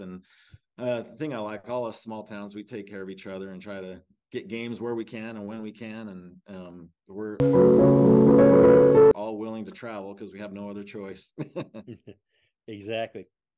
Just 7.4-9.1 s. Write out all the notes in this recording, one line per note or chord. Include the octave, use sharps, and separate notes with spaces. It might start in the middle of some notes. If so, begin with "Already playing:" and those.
Already playing: C#3 B4
F#3 A3 B4
C#3 C#5
F#3 A3
C#3 B4
C#5
F#3 A3 B4
B4
C#3 B4
A4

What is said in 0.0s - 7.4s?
And uh, the thing I like, all us small towns, we take care of each other and try to get games where we can and when we can, and um, we're